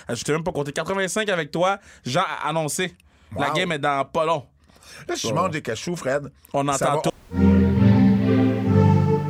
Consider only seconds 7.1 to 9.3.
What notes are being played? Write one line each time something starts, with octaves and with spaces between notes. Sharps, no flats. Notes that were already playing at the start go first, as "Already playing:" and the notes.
F2 C3 G3 A#4
A2 G3 C4 A4
A2 A3 C4 G4
G2 D3 F3 A4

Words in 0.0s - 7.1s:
Euh, Je t'ai même pas compté 85 avec toi. Jean a annoncé. La game est dans pas long. Là, si je mange des cachous, Fred, On entend va- tout.